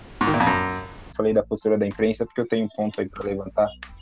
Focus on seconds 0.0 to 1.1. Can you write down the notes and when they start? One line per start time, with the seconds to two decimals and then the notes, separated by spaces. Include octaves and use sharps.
0.21 G#2
0.27 D#3
0.34 A#2
0.40 F2
0.47 F#2